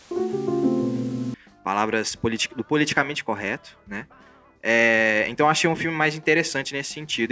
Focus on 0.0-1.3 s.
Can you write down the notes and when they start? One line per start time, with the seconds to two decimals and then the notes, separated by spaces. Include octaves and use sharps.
0.11 F4
0.16 A3 F#4
0.32 C#3 G4
0.47 C#3 F4
0.63 A3 C4
0.79 B2
0.96 B2
1.11 B2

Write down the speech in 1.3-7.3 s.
palavras politi do politicamente correto, né? É, então achei um filme mais interessante nesse sentido.